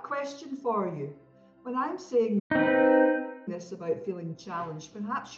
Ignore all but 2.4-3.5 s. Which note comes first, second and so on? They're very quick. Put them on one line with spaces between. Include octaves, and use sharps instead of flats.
D#4 C4 B4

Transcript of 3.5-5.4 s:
this about feeling challenged, perhaps